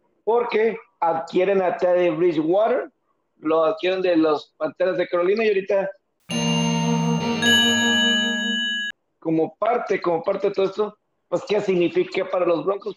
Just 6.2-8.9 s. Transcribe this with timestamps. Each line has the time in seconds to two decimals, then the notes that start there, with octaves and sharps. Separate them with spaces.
6.31 E3 A#3 D5 F7
7.20 G#3 G#4 C5
7.42 G#6 F#7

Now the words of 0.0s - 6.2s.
porque adquieren a Teddy Bridgewater, lo adquieren de los Panteras de Carolina y ahorita,